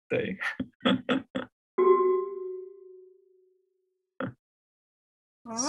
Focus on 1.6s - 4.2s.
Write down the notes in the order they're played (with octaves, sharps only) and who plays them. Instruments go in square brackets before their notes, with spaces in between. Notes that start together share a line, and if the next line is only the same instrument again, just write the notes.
[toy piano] F#4 G4